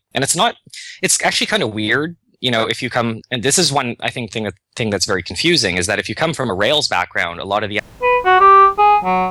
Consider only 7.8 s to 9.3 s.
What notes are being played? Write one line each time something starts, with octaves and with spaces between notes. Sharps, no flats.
B4
F#4
G4
G#4
F#3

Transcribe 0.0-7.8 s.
And it's not. It's actually kind of weird. You know, if you come, and this is one I think thing that thing that's very confusing is that if you come from a Rails background, a lot of the